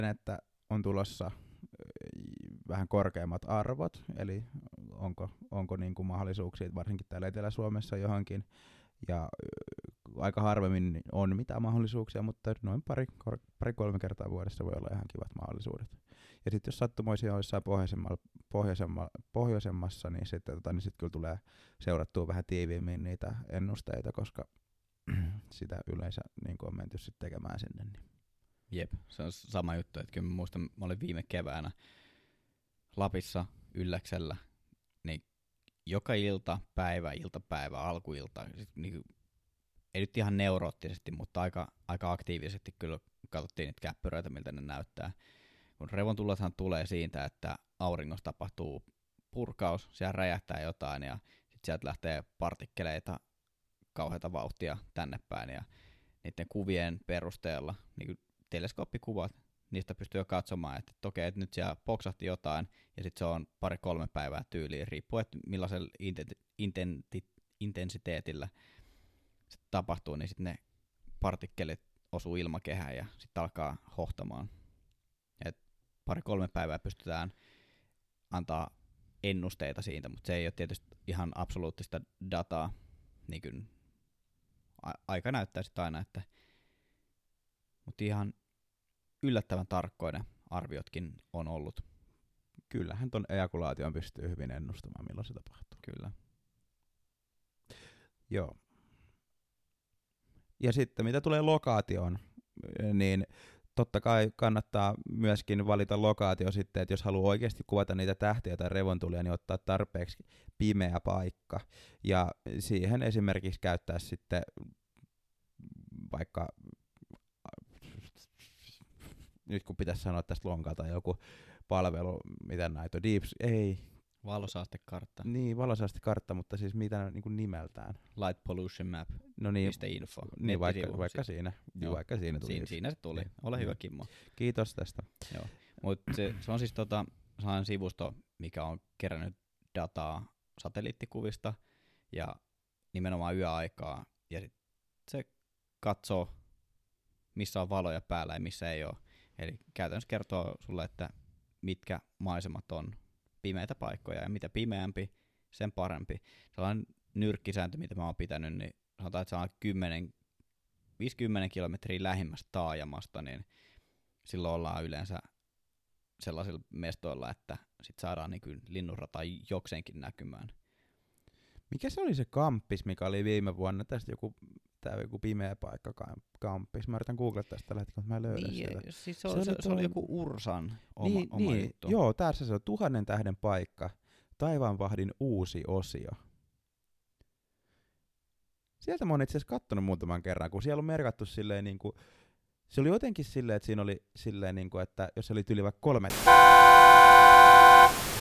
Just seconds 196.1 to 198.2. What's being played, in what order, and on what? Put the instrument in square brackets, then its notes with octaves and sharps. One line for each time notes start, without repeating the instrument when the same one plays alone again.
[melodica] F4 B4 F#5 G5